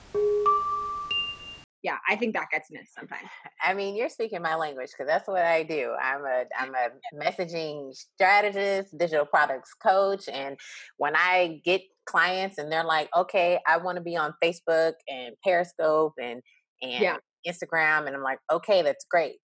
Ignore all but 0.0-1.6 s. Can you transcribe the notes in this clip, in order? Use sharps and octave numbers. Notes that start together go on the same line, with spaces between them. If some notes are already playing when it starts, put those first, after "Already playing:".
G#4
D6
F7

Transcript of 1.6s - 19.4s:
yeah, I think that gets missed sometimes. I mean, you're speaking my language because that's what I do. I'm a I'm a messaging strategist, digital products coach, and when I get clients and they're like, okay, I want to be on Facebook and Periscope and and yeah. Instagram, and I'm like, okay, that's great.